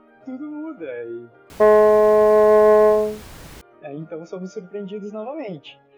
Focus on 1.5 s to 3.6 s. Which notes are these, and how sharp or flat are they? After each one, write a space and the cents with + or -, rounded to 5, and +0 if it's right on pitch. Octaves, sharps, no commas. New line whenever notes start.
G#3 +40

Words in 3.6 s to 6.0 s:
aí, então somos surpreendidos novamente.